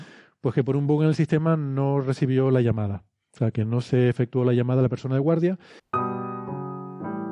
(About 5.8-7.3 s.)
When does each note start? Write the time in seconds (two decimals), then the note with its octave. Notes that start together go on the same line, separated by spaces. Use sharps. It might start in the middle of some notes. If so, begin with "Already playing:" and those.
5.93 B2 G3 D#6
6.47 C#3 F#3
7.00 A2 E3 G3